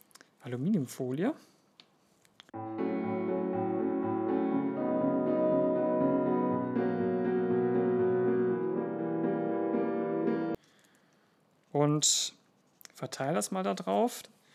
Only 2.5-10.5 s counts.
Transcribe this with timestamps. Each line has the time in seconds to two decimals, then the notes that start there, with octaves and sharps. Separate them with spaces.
2.54 A2
2.78 F#3 A3 C#4
3.03 A2
3.28 F#3 A3 C#4
3.53 A2
3.78 F#3 A3 C#4
4.02 A2
4.27 F#3 A3 C#4
4.52 C#3
4.77 F#3 B3 D#4
5.01 C#3
5.26 F#3 B3 D#4
5.52 C#3
5.76 F#3 B3 D#4
6.00 C#3
6.26 F#3 B3 D#4
6.51 B2
6.76 F#3 A#3
7.00 B2
7.25 F#3 A#3
7.50 B2
7.74 F#3 A#3
7.99 B2
8.24 F#3 A#3
8.49 E3
8.74 G3 A#3
8.99 E3
9.23 G3 A#3
9.48 E3
9.73 G3 A#3
9.98 E3
10.23 G3 A#3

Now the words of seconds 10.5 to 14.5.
und verteile das mal da drauf